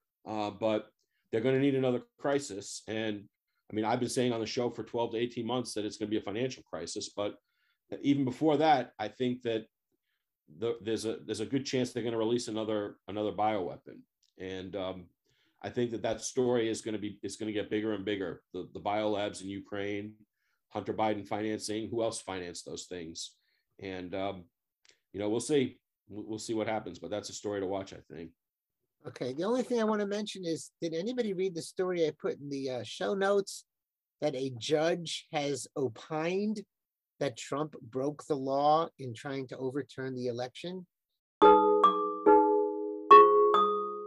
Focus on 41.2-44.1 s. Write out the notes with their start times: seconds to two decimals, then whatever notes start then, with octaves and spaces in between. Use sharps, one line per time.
41.42 D#4 G#4 B4 D#6
41.84 D6
42.26 D#4 G#4 B4
43.11 F4 G#4 C5 C#6
43.54 D#6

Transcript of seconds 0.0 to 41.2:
Uh, but they're going to need another crisis, and I mean, I've been saying on the show for 12 to 18 months that it's going to be a financial crisis, but even before that, I think that the, there's a there's a good chance they're going to release another another bioweapon, and um, I think that that story is going to be is going to get bigger and bigger. The the biolabs in Ukraine, Hunter Biden financing, who else financed those things, and um, you know we'll see we'll see what happens, but that's a story to watch. I think. Okay. The only thing I want to mention is, did anybody read the story I put in the uh, show notes that a judge has opined that Trump broke the law in trying to overturn the election?